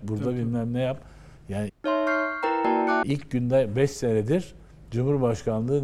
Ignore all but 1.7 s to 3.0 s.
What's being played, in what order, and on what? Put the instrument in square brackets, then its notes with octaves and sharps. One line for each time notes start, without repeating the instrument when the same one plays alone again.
[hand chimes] D#4 C#5 E5 C6
C#6 F6 G6 C7
E4 A#4 B4 G5 A#5
A#3 E4 F#4 D5 G5 A5
E5 G5 A5 D6 F#6 C#7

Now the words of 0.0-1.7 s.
burada Tabii, tabii. bilmem ne yap. Yani